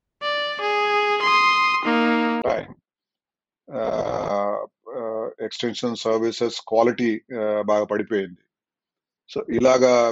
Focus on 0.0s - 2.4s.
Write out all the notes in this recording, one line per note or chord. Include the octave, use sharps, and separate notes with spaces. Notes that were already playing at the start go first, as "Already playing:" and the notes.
D5
G#4
C6 D#6
A#3 D#4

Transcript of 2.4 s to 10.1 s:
time extension services quality బాగా పడిపోయింది. సో ఇలాగా